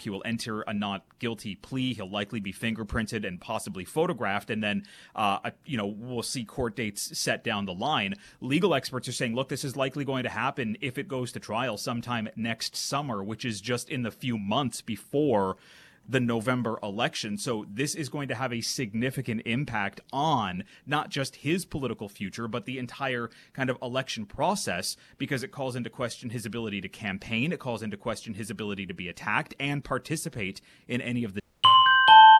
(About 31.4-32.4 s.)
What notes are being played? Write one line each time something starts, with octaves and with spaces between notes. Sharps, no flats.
C6 F#7
G6
A5 G7